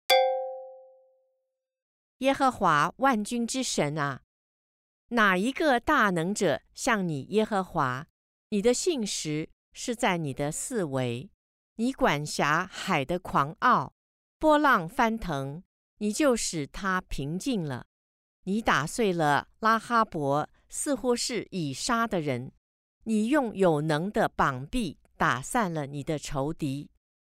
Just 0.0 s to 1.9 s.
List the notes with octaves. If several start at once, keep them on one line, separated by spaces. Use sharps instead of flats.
C5 F#5 G5 C7